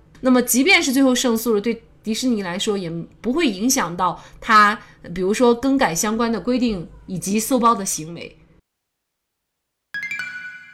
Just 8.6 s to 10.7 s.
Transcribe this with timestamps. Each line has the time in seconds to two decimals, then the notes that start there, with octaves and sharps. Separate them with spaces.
9.94 G#6
10.03 C7
10.11 D7
10.19 F#6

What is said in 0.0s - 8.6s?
那么即便是最后胜诉了，对迪士尼来说也不会影响到他，比如说更改相关的规定以及搜包的行为。